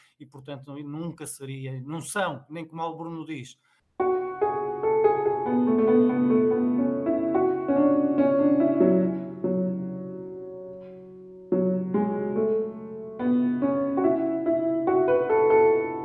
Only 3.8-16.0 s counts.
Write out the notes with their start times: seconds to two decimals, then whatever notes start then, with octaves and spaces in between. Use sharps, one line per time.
4.00 F#4
4.41 G#4
4.83 A4
5.04 G#4
5.25 G#4
5.46 B3
5.67 A3
5.78 A3
5.87 B3
6.09 B3
6.30 A3
6.51 B3
6.78 C#4
7.06 E4
7.34 F#4
7.68 C#4
7.76 D4
8.18 C#4
8.39 D4
8.60 E4
8.80 F#3
9.44 F#3
11.52 F#3
11.94 G#3
12.36 A3
13.19 B3
13.62 C#4
13.97 F#4
14.04 E4
14.46 E4
14.87 F#4
15.08 B4
15.29 A4
15.50 A4